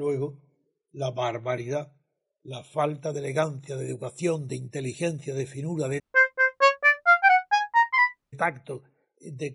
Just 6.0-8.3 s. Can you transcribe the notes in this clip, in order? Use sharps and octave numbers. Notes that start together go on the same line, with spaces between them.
C5
C5
C#5
D5
F5
G5
F#5
G#5
A#5
C6
B5